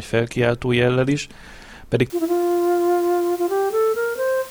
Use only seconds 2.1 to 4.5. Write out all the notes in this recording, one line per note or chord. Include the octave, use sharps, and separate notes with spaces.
F4
E4
F4
F4
G4
A4
A#4
C5